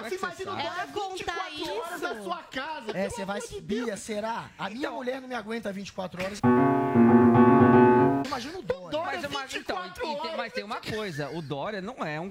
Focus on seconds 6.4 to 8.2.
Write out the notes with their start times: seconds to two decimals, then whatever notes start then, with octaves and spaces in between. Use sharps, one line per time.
6.43 B2
6.57 C#3
6.95 A#2
7.08 B2
7.21 A#2
7.34 B2
7.47 C#3
7.60 B2
7.73 B2
7.98 C#3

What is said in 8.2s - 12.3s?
Imagina o Dória. Mas, mas, então, e- e tem- mas tem uma coisa, o Dória não é um